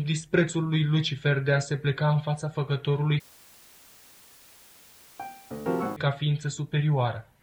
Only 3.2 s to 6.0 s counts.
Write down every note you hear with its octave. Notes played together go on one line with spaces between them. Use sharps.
G5
D2
C3 F3 F#4 G4 A#4
G#1 F#5 C#6 E6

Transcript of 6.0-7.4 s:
ca ființă superioară.